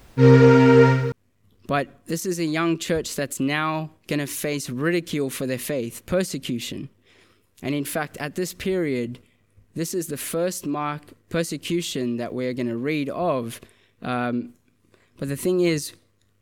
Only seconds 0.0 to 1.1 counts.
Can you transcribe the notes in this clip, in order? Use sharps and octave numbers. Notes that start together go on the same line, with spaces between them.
C3 A#4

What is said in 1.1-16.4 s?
But this is a young church that's now going to face ridicule for their faith, persecution. And in fact, at this period, this is the first mark persecution that we're going to read of. Um, but the thing is,